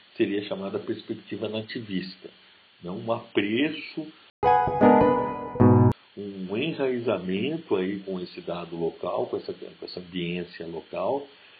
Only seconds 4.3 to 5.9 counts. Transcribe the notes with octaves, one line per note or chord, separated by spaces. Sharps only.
G#4 B4 F#5 G#5
G#3 B3 D4 G#4 A#4
B4
G#2 B2